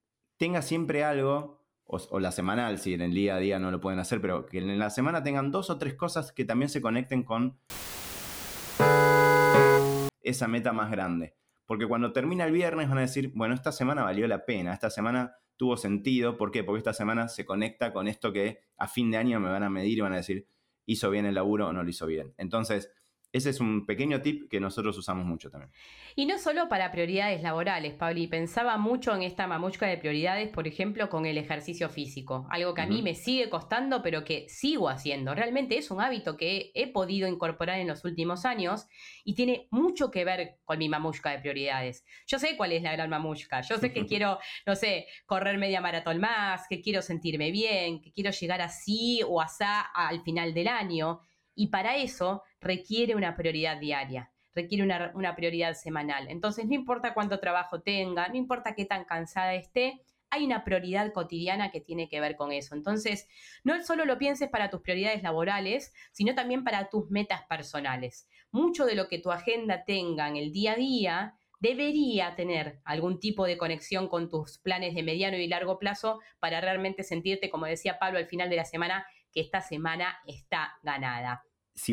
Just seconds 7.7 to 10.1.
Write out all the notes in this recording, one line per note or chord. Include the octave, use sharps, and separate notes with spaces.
D3 G#4 B4
C#3 C#4 C#5